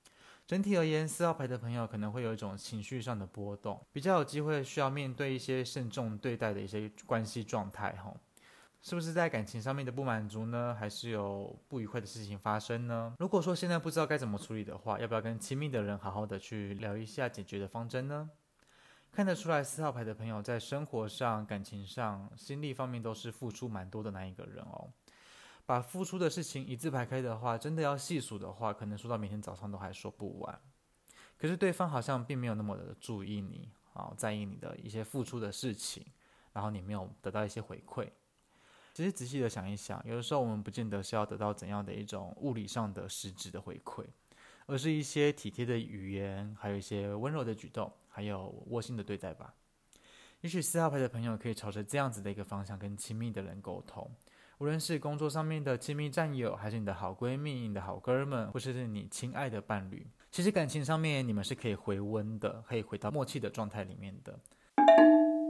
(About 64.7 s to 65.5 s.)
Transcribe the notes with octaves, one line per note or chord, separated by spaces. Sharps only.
D4
E5
D#4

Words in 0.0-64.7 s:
整体而言，四号牌的朋友可能会有一种情绪上的波动，比较有机会需要面对一些慎重对待的一些关系状态，吼，是不是在感情上面的不满足呢？还是有不愉快的事情发生呢？如果说现在不知道该怎么处理的话，要不要跟亲密的人好好的去聊一下解决的方针呢？看得出来，四号牌的朋友在生活上、感情上、心力方面都是付出蛮多的那一个人哦。把付出的事情一字排开的话，真的要细数的话，可能说到明天早上都还说不完。可是对方好像并没有那么的注意你啊，在意你的一些付出的事情，然后你没有得到一些回馈。其实仔细的想一想，有的时候我们不见得是要得到怎样的一种物理上的实质的回馈，而是一些体贴的语言，还有一些温柔的举动，还有窝心的对待吧。也许四号牌的朋友可以朝着这样子的一个方向跟亲密的人沟通。无论是工作上面的亲密战友，还是你的好闺蜜、你的好哥们，或者是你亲爱的伴侣，其实感情上面你们是可以回温的，可以回到默契的状态里面的。